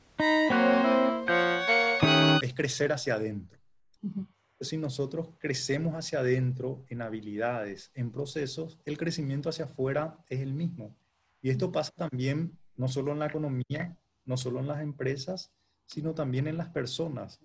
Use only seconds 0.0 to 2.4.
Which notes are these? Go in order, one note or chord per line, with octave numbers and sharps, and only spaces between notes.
D#4 A#5 B5
F#3 A#3 C4 C5 C#5 F#6
E4
F3 C#5 F#5 G6
A#3 C#7
D#3 A3 C#4 G4 D#6 F#6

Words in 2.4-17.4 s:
es crecer hacia adentro. Si nosotros crecemos hacia adentro en habilidades, en procesos, el crecimiento hacia afuera es el mismo. Y esto pasa también no solo en la economía, no solo en las empresas, sino también en las personas.